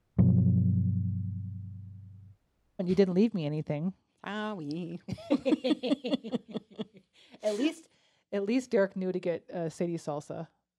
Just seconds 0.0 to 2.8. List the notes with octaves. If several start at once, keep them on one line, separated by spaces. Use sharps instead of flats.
G2 B2 F3 F#3